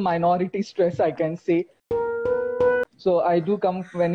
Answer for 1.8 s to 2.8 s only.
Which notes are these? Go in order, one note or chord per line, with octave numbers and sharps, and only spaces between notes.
A#4
B4
B4